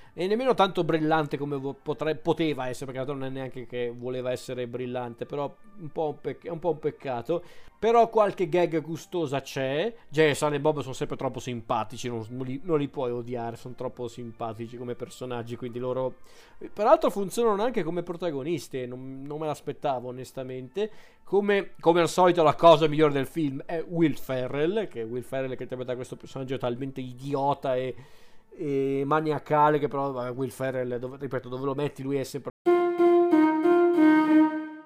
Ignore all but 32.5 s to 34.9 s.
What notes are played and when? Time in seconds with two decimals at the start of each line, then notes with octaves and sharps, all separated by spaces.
32.66 F4
32.99 F4
33.32 D#4
33.64 F4
33.97 D#4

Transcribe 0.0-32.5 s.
E nemmeno tanto brillante come potre, poteva essere perché non è neanche che voleva essere brillante però un po' un, pec- un, po un peccato. Però qualche gag gustosa c'è. J. Silent Bob sono sempre troppo simpatici non, non, li, non, li, puoi odiare sono troppo simpatici come personaggi quindi loro peraltro funzionano anche come protagonisti non, non me l'aspettavo onestamente come, come, al solito la cosa migliore del film è Will Ferrell che Will Ferrell che interpreta questo personaggio talmente idiota e, e maniacale che però vabbè, Will Ferrell dove, ripeto dove lo metti lui è sempre